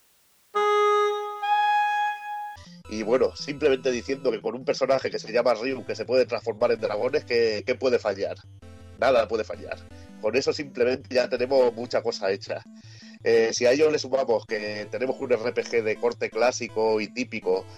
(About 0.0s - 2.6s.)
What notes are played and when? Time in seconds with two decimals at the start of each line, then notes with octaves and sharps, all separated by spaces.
0.55 G#4
1.42 G#5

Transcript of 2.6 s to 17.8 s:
Y bueno, simplemente diciendo que con un personaje que se llama Ryu, que se puede transformar en dragones, ¿qué, qué puede fallar? Nada puede fallar. Con eso simplemente ya tenemos mucha cosa hecha. Eh, si a ello le sumamos que tenemos un RPG de corte clásico y típico,